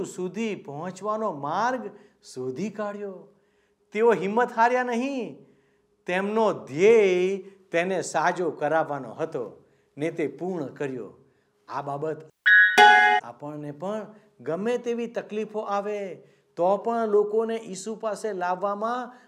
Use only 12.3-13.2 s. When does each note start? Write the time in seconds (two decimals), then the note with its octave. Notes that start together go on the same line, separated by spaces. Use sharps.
12.46 F#6 G#6 A#6
12.78 G#4 F#5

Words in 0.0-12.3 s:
સુધી પહોંચવાનો માર્ગ શોધી કાઢ્યો. તેઓ હિંમત હાર્યા નહીં. તેમનો ધ્યેય તેને સાજો કરાવવાનો હતો ને તે પૂર્ણ કર્યો. આ બાબત